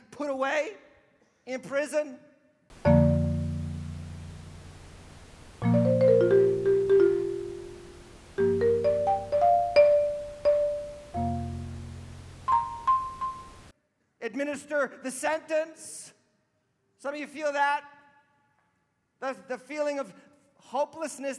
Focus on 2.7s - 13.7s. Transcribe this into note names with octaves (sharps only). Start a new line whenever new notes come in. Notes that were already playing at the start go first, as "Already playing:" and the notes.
F2 D3 F3 A#3 D5
A#2 F3 A#3
D5
C5
C5
A#4
F4
G4
G4
G4
F4
G2 F3 A#3 G4
A#4
D5
G5
D5
F5
D5
D5
F2 C3 A#3 F5
C6
A#5
C6
C6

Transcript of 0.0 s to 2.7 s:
put away in prison,